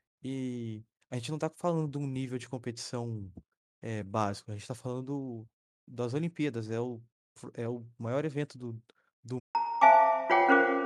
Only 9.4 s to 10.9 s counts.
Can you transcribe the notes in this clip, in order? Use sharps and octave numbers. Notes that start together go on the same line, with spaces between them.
A#5
C5 E5 F5 G#5 A5 D6
F4 B4 C#5 F#5 G5 D6
C#4 A#4 C5 F5 D6